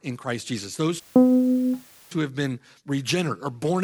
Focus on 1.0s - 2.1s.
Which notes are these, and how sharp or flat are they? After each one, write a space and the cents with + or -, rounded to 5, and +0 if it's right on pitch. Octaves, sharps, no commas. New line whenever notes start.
B3 +45